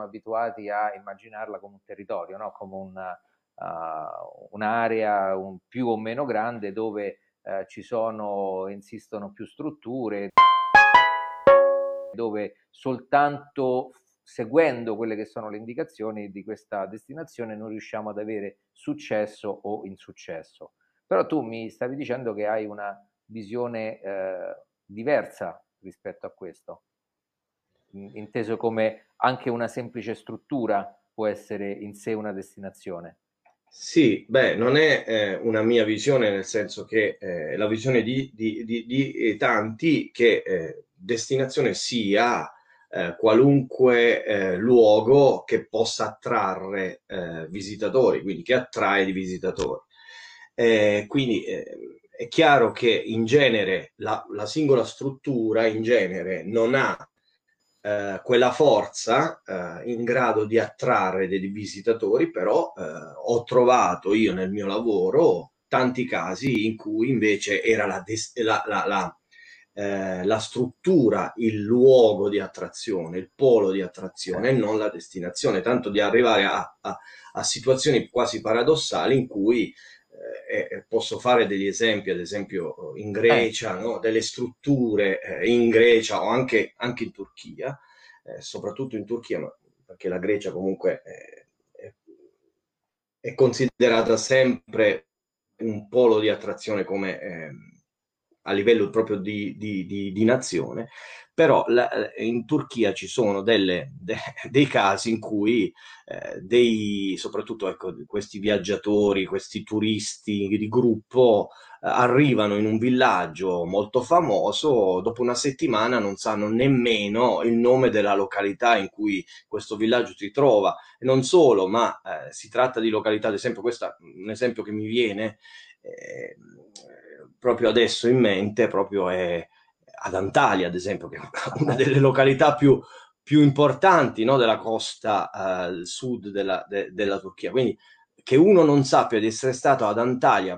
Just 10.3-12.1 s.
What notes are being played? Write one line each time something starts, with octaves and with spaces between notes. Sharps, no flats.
C6
G#5
B5
C#5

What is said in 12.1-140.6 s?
dove soltanto seguendo quelle che sono le indicazioni di questa destinazione non riusciamo ad avere successo o insuccesso. Però tu mi stavi dicendo che hai una visione eh, diversa rispetto a questo, inteso come anche una semplice struttura può essere in sé una destinazione. Sì, beh, non è eh, una mia visione, nel senso che eh, la visione di, di, di, di tanti che eh, destinazione sia eh, qualunque eh, luogo che possa attrarre eh, visitatori, quindi che attrae i visitatori. Eh, quindi eh, è chiaro che in genere la, la, singola struttura in genere non ha eh, quella forza in grado di attrarre dei visitatori, però ho trovato io nel mio lavoro tanti casi in cui invece era la, la, la eh, la struttura, il luogo di attrazione, il polo di attrazione e non la destinazione, tanto di arrivare a, a, a situazioni quasi paradossali in cui eh, posso fare degli esempi, ad esempio in Grecia, no? delle strutture eh, in Grecia o anche, anche in Turchia, eh, soprattutto in Turchia, ma perché la Grecia comunque è, è considerata sempre un polo di attrazione come ehm, a livello proprio di, di, di, di nazione, però la, in Turchia ci sono delle, de, dei casi in cui eh, dei, soprattutto ecco, questi viaggiatori, questi turisti di gruppo eh, arrivano in un villaggio molto famoso, dopo una settimana non sanno nemmeno il nome della località in cui questo villaggio si trova. E non solo, ma eh, si tratta di località, ad esempio, questo è un esempio che mi viene eh, proprio adesso in mente, proprio è ad Antalya, ad esempio, che è una delle località più, più importanti no, della costa uh, sud della, de, della, Turchia. Quindi che uno non sappia di essere stato ad Antalya